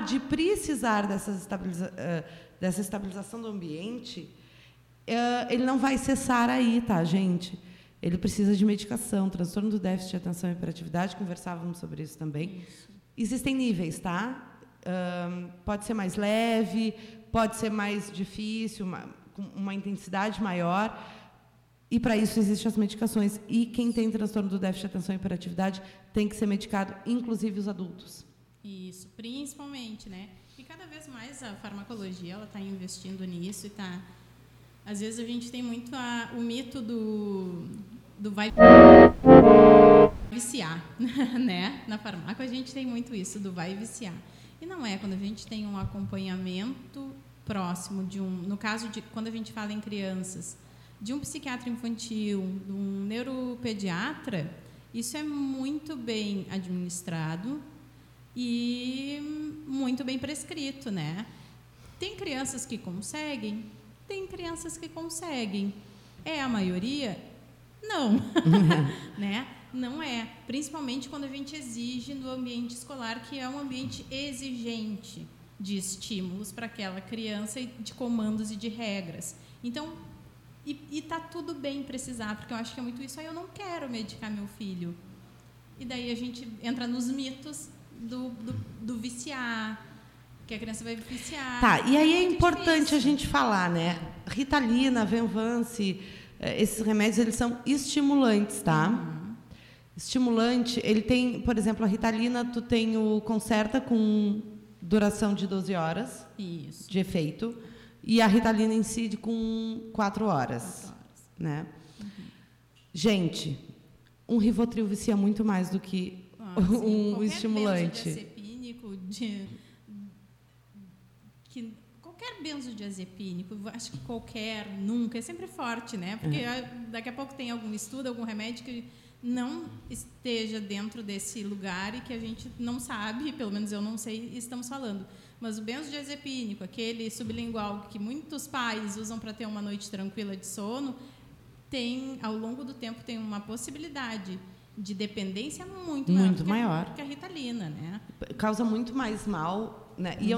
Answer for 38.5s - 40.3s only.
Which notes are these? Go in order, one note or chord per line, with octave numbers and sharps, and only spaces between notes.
E2 F#3 A#3 D#5
D2 G2 D3 F3 C4
D3 G#3 A#3